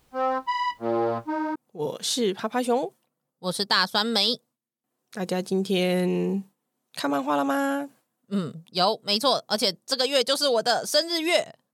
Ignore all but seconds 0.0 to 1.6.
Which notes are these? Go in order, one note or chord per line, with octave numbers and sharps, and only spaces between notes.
C4
B5
A#2
D#4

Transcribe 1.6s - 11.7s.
我是趴趴熊，我是大酸梅。大家今天看漫画了吗？嗯，有，没错，而且这个月就是我的生日月。